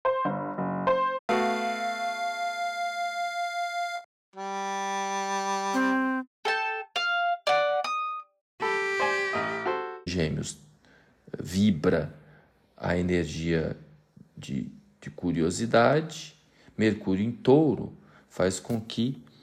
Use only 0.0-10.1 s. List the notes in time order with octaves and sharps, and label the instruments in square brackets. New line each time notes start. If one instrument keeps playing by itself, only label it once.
[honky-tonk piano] C5
G1
F#1
C5
[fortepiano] A3 B3 F#4 [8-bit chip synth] F5
[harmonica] G3
[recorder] C4
[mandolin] A4 G5 A5
F5
D5 F#5
D#6
[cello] G4 [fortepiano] A4 B5
[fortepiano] C5 D5 G#5
A1 D#5
F#4 A4 C5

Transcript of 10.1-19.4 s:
Gêmeos vibra a energia de de curiosidade, Mercúrio em touro faz com que